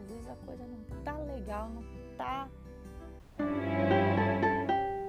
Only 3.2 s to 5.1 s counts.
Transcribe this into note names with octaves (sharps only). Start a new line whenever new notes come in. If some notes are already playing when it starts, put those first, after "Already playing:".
G2 F3 C#4 D4 E4
G4
A4
A4
G4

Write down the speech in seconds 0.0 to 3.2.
Às vezes a coisa não tá legal, não tá